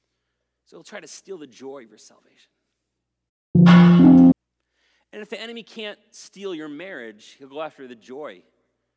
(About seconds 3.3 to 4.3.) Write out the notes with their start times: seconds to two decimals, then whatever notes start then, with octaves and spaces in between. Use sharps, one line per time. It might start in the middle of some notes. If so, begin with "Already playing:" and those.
3.55 F3
3.99 C4 D#4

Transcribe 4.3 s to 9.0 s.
And if the enemy can't steal your marriage, he'll go after the joy